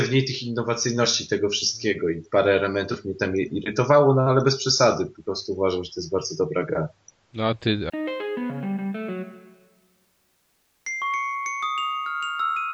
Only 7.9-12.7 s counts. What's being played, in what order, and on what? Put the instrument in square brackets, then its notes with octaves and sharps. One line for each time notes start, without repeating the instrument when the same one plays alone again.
[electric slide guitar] D#4
C5
G#4
B3
C#3
G3
G3
A3
F#3
[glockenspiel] C7
C#6
C#7
C#7
D#6
F7
F6
F7
E6
D#7